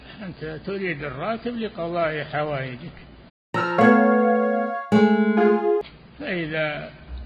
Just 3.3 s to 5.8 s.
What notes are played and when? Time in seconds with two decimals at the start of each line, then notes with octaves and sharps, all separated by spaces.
3.54 F3 A#5 E6 F6
3.78 A3 B3 C#5 F5
4.92 G#3 A3
5.37 F4 G#4